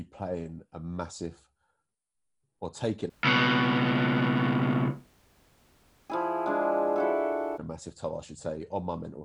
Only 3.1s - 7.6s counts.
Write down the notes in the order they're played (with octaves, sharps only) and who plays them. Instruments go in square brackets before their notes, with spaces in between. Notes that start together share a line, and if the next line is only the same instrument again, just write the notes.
[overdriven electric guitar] C#2 B2
[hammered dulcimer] F3 E4 G#4
G#3 D4
E4 F#4 A4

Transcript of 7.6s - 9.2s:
a massive toll, I should say, on my mental